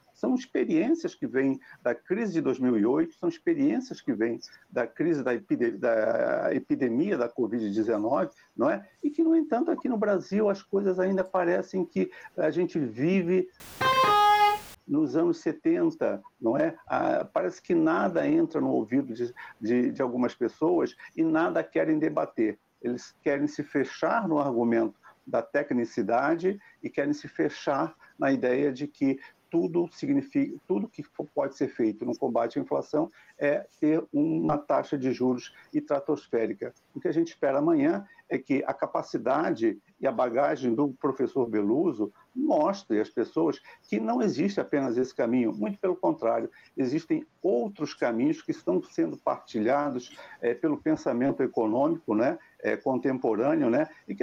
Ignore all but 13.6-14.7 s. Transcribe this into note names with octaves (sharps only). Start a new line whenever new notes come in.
C5
C5
G#4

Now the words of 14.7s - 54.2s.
nos anos 70, não é? Ah, parece que nada entra no ouvido de, de, de algumas pessoas e nada querem debater. Eles querem se fechar no argumento da tecnicidade e querem se fechar na ideia de que tudo significa, tudo que pode ser feito no combate à inflação é ter uma taxa de juros estratosférica. O que a gente espera amanhã é que a capacidade e a bagagem do professor Beluso mostre às pessoas que não existe apenas esse caminho, muito pelo contrário, existem outros caminhos que estão sendo partilhados é, pelo pensamento econômico né, é, contemporâneo, né, e que